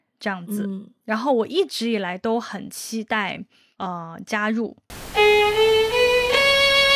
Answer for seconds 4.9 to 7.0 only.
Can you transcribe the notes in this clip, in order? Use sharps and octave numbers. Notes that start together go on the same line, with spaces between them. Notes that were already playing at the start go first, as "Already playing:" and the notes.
G#4
A4
B4
C#5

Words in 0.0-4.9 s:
这样子。然后我一直以来都很期待呃加入